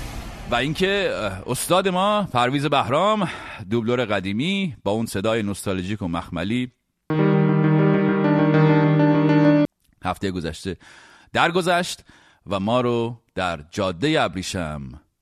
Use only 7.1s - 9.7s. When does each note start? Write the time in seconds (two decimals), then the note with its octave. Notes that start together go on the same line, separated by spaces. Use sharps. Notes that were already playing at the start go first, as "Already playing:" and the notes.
Already playing: D#3
7.19 G3
7.33 D#3
7.49 D#3
7.64 D#3
7.79 G3
7.94 D#3
8.09 D#3
8.24 D4
8.39 D#3
8.54 D#3
8.69 D4
8.84 D#3
8.99 D4
9.14 D#3
9.29 D4
9.45 D4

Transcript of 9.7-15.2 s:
هفته گذشته درگذشت و ما رو در جاده ابریشم